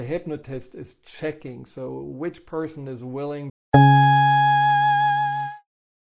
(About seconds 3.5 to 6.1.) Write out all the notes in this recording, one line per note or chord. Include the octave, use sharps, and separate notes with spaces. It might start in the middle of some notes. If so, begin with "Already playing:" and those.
C#3 G#5